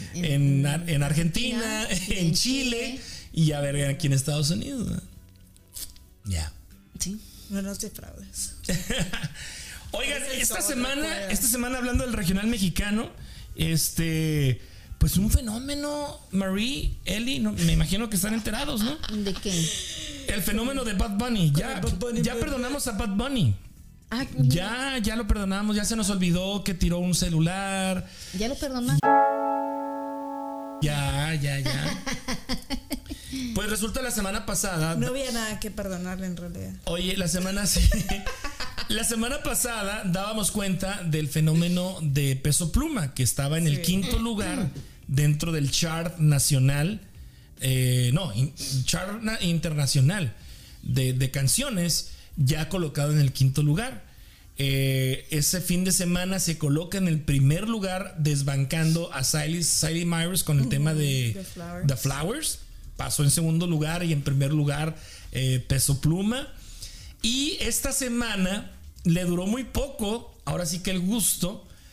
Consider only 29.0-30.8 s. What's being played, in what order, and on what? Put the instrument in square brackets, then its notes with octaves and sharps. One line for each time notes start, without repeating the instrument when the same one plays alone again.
[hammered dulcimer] C#4 A4 E5 G#5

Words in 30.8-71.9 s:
Ya, ya, ya. Pues resulta la semana pasada. No había nada que perdonarle en realidad. Oye, la semana sí. La semana pasada dábamos cuenta del fenómeno de Peso Pluma, que estaba en el Sí. quinto lugar dentro del chart nacional, eh, no, in- chart na- internacional de, de canciones, ya colocado en el quinto lugar. Eh, ese fin de semana se coloca en el primer lugar, desbancando a Siley, Siley Myers con el tema de The Flowers. The Flowers. Pasó en segundo lugar y en primer lugar eh, Peso Pluma. Y esta semana le duró muy poco, ahora sí que el gusto